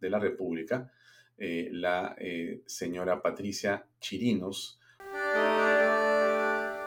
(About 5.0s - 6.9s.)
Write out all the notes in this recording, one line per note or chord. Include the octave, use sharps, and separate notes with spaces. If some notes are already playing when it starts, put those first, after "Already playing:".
Already playing: G4
D4 D5
A3 D#4 D#5
D4 D5
A3
G4
G4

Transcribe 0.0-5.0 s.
de la República, eh, la eh, señora Patricia Chirinos,